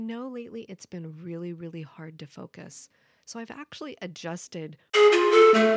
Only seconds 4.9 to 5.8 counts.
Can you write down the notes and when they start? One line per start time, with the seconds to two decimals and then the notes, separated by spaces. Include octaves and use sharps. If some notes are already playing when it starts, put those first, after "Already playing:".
4.94 G#4
5.12 F4
5.31 A4
5.54 A3